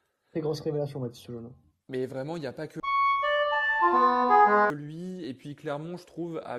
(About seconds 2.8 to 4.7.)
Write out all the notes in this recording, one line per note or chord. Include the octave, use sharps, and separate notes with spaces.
C#6
D5
A5
F4
B3
G#4
G#3